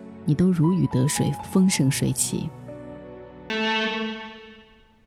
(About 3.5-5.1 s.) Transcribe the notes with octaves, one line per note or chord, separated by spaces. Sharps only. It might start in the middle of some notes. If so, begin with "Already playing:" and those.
Already playing: A3